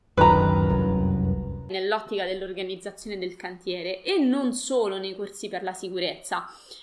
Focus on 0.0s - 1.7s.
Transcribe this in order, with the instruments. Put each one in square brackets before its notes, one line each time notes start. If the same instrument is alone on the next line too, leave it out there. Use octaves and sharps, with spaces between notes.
[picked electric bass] D1 F#2 D#3 [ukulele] B4 A#5
[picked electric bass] F1 C2 F#2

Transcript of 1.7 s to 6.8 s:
nell'ottica dell'organizzazione del cantiere e non solo nei corsi per la sicurezza.